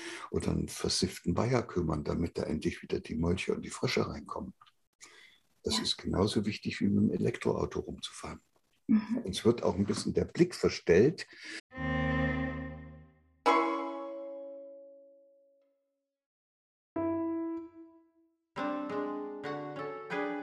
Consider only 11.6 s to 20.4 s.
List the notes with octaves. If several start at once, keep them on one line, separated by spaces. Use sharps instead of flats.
D#2 C4
C#4 E4 C6 C#6
E4
G3 C4 D4
G#3 D4
D3 F#4 F#5
C#4 A4
D4 G#4 B4 D5 G5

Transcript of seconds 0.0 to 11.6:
oder einen versifften Weiher kümmern, damit da endlich wieder die Molche und die Frösche reinkommen. Das ja. ist genauso wichtig wie mit dem Elektroauto rumzufahren. Mhm. Uns wird auch ein bisschen der Blick verstellt